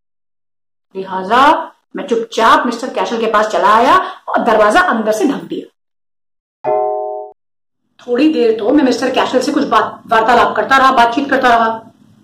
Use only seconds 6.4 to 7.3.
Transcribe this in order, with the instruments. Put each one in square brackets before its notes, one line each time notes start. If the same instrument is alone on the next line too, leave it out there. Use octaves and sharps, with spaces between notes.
[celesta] F#4 G#4 D#5 F#5 A5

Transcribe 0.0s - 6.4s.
लिहाजा मैं चुपचाप मिस्टर कैशल के पास चला आया और दरवाज़ा अंदर से ढक दिया।